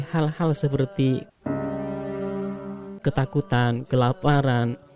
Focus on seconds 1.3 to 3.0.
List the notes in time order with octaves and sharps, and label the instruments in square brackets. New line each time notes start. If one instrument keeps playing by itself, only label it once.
[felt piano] C#2 [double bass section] G3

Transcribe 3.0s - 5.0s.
ketakutan, kelaparan,